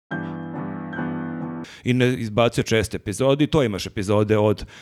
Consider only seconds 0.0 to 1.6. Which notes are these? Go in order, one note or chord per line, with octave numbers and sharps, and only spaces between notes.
G2 E3 B3 D4 G6
G2 E3 B3 D4
G6
G2 E3 B3 D4 F#6
E3 B3 D4